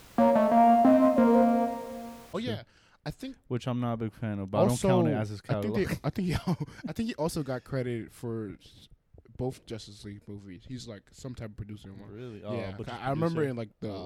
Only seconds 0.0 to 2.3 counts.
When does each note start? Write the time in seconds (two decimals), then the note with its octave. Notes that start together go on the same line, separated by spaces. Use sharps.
0.18 A#3 C#5
0.35 A3 D#5
0.51 A#3 F5
0.85 C4 D#5
1.01 D#5
1.17 A#3 C5
1.26 A#4
1.34 C5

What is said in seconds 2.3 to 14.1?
Oh yeah, I think Which I'm not a big fan of, but also, I don't count it as his I think, catalog. they, I think he, I think he also got credit for both Justice League movies. He's like some type of producer. one. really? Oh, yeah, but just I remember in like the Oh.